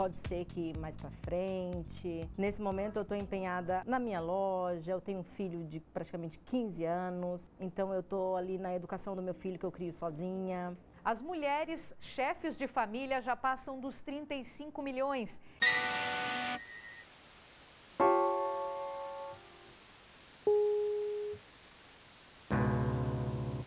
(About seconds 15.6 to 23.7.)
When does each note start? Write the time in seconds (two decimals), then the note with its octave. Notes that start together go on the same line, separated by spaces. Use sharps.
15.62 B3 D4 A#6 B6
18.00 F4 G4 C#5 A5 C#6
20.47 G#4
22.51 C#2 G#2 B2